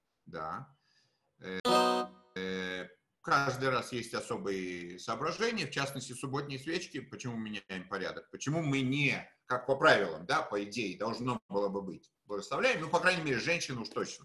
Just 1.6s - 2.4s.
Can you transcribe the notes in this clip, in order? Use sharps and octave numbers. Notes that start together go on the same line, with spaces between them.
F#3 B3 D#4 C5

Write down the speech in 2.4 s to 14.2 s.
каждый раз есть особые соображения, в частности, субботние свечки, почему меняем порядок, почему мы не, как по правилам, да, по идее, должно было бы быть, благословляем, ну, по крайней мере, женщины уж точно,